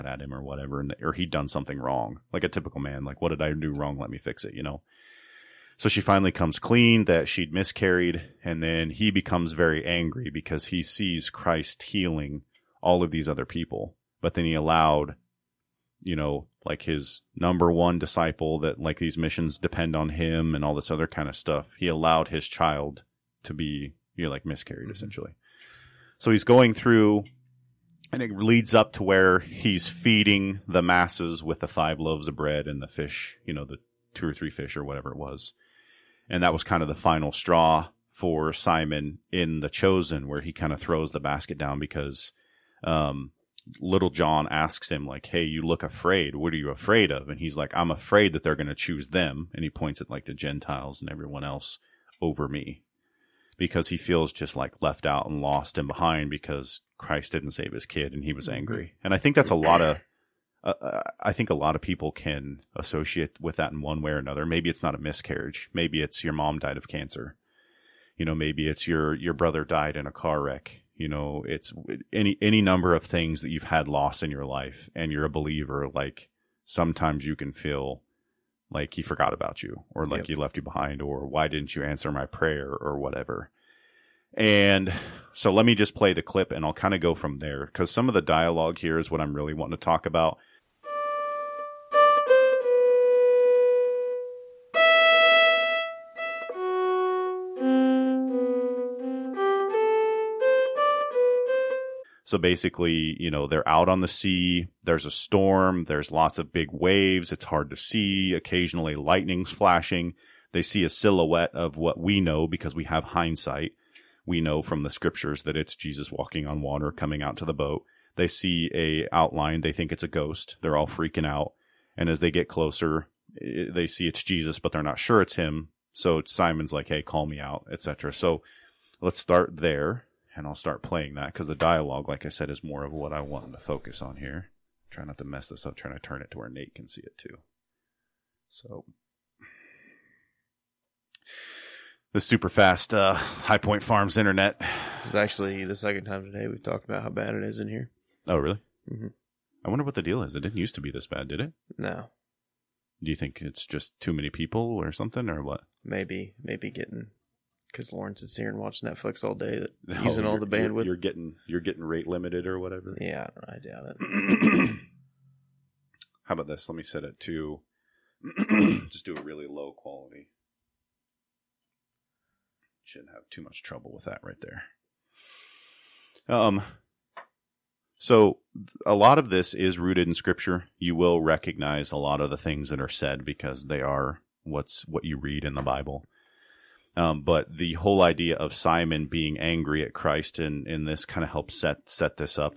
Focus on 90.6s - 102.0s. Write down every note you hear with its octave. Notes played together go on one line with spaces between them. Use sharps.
D5
D5
C5
B4
E5
E5
F#4
C4
B3
C4
G4
A4
C5
D5
B4
C5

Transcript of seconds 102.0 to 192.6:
So basically, you know, they're out on the sea. There's a storm. There's lots of big waves. It's hard to see. Occasionally lightning's flashing. They see a silhouette of what we know because we have hindsight. We know from the scriptures that it's Jesus walking on water coming out to the boat. They see a outline. They think it's a ghost. They're all freaking out. And as they get closer, eh, they see it's Jesus, but they're not sure it's him. So Simon's like, Hey, call me out, etc. So let's start there and I'll start playing that because the dialogue, like I said, is more of what I want to focus on here. Try not to mess this up, trying to turn it to where Nate can see it too. So the super fast uh, High Point Farms internet. This is actually the second time today we've talked about how bad it is in here. Oh, really? Mhm. I wonder what the deal is. It didn't used to be this bad, did it? No, Do you think it's just too many people or something, or what? maybe maybe getting because Lawrence sits here and watch Netflix all day, that, Oh, using all the bandwidth. You're, you're getting you're getting rate limited or whatever. yeah, I doubt it. How about this? Let me set it to just do a really low quality. Shouldn't have too much trouble with that right there. Um. So a lot of this is rooted in scripture. You will recognize a lot of the things that are said because they are what's what you read in the Bible. Um, but the whole idea of Simon being angry at Christ and in this kind of helps set set this up.